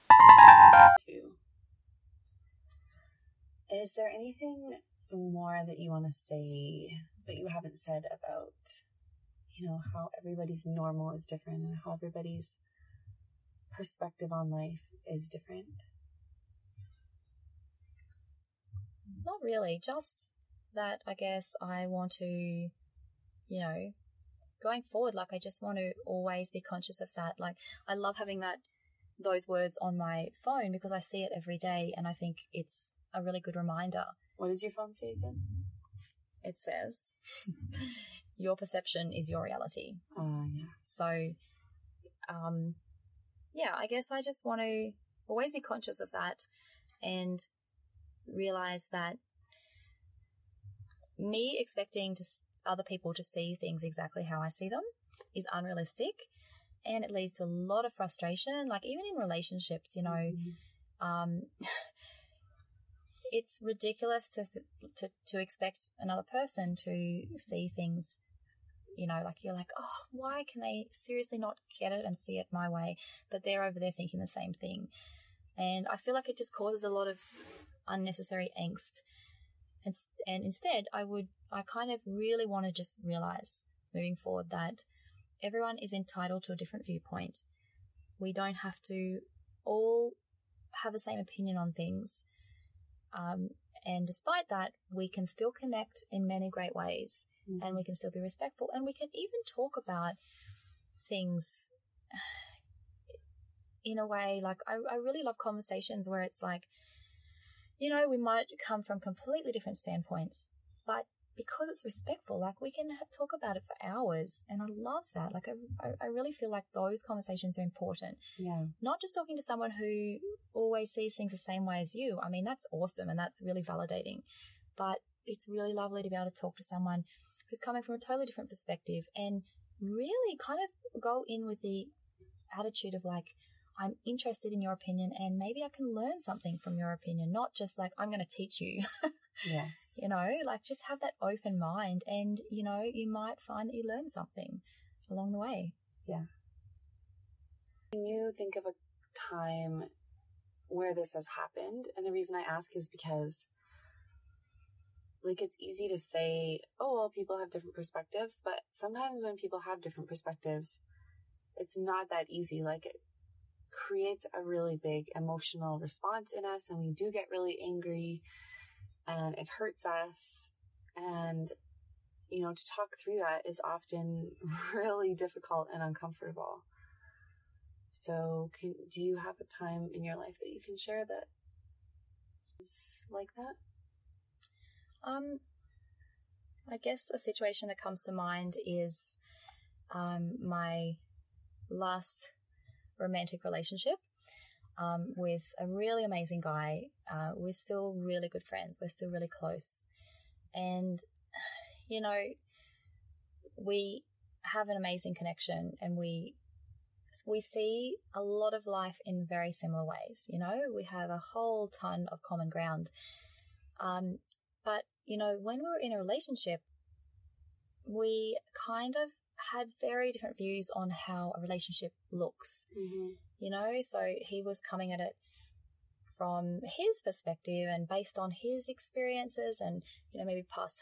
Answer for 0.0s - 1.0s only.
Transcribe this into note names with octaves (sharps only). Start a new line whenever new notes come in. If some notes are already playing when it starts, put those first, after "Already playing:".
A5 B5
A#5 C6
A5 B5
G#5 A#5
G5 A5
F5 G5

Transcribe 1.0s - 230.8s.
too. Is there anything more that you want to say that you haven't said about, you know, how everybody's normal is different and how everybody's perspective on life is different? Not really, just that I guess I want to, you know, going forward, like I just want to always be conscious of that. Like I love having that, those words on my phone because I see it every day and I think it's a really good reminder. What did your phone say again? It says, your perception is your reality. Uh, yeah. So, um, yeah, I guess I just want to always be conscious of that and realize that me expecting to other people to see things exactly how I see them is unrealistic and it leads to a lot of frustration like even in relationships you know Mhm. um it's ridiculous to to to expect another person to see things you know like you're like oh why can they seriously not get it and see it my way but they're over there thinking the same thing and i feel like it just causes a lot of unnecessary angst. And and instead i would i kind of really want to just realize moving forward that everyone is entitled to a different viewpoint. We don't have to all have the same opinion on things. Um, and despite that, we can still connect in many great ways. And we can still be respectful. And we can even talk about things in a way like I, I really love conversations where it's like, you know, we might come from completely different standpoints, but because it's respectful, like we can talk about it for hours. And I love that. Like, I- I really feel like those conversations are important Yeah. not just talking to someone who always sees things the same way as you. I mean, that's awesome and that's really validating. But it's really lovely to be able to talk to someone who's coming from a totally different perspective and really kind of go in with the attitude of like, I'm interested in your opinion and maybe I can learn something from your opinion, not just like, I'm going to teach you, Yes. you know, like just have that open mind and, you know, you might find that you learn something along the way. Yeah. Can you think of a time where this has happened? And the reason I ask is because, like, it's easy to say, oh, well, people have different perspectives, but sometimes when people have different perspectives, it's not that easy. Like, it creates a really big emotional response in us, and we do get really angry, and it hurts us. And, you know, to talk through that is often really difficult and uncomfortable. So, can do you have a time in your life that you can share that is like that? Um, I guess a situation that comes to mind is um, my last romantic relationship um, with a really amazing guy. Uh, we're still really good friends. We're still really close. And, you know, we have an amazing connection and we we see a lot of life in very similar ways. You know, we have a whole ton of common ground. Um, but, you know, when we were in a relationship, we kind of had very different views on how a relationship looks. Mm-hmm. You know, so he was coming at it from his perspective and based on his experiences and you know maybe past